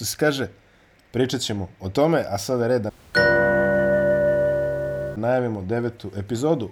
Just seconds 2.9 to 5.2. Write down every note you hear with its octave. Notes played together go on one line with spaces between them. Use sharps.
G1 C#2 D5 F#6 A#6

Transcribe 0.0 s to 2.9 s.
se kaže, pričat ćemo o tome, a sada je red da